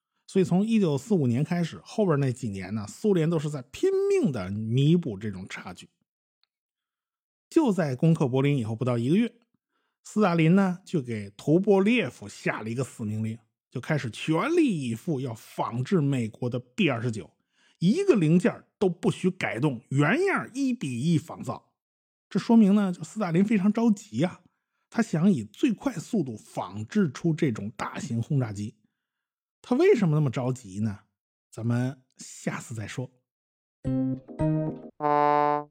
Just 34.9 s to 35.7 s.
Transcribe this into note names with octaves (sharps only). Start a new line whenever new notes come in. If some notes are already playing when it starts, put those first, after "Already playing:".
D3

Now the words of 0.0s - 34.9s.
所以从一九四五年开始，后边那几年呢，苏联都是在拼命的弥补这种差距。就在攻克柏林以后不到一个月，斯大林呢就给图波列夫下了一个死命令，就开始全力以赴要仿制美国的 B 二十九，一个零件都不许改动，原样一比一仿造。这说明呢，就斯大林非常着急啊，他想以最快速度仿制出这种大型轰炸机。他为什么那么着急呢？咱们下次再说。